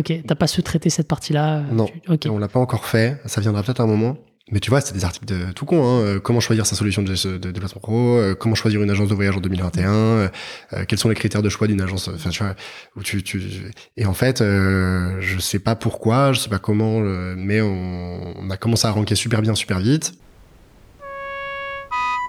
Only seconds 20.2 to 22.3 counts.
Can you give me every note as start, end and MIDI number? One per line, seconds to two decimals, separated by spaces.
21.01 21.86 73
21.91 22.25 83
21.91 22.15 87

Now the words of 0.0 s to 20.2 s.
Ok. T'as pas sous-traité cette partie-là. euh, Non. tu- on l'a pas encore fait. Ça viendra peut-être un moment. Mais tu vois, c'est des articles de tout con. Hein. Euh, Comment choisir sa solution de, de, déplacement pro euh, Comment choisir une agence de voyage en 2021 euh, euh, Quels sont les critères de choix d'une agence Enfin, tu vois, où tu, tu et en fait, euh, je sais pas pourquoi, je sais pas comment, mais on, on a commencé à ranker super bien, super vite.